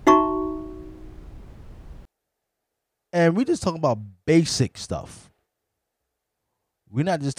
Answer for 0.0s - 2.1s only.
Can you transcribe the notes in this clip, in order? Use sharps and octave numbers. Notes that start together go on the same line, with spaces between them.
D#4 F#4 E5 A#5 C#6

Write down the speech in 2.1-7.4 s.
And we just talking about basic stuff. We're not just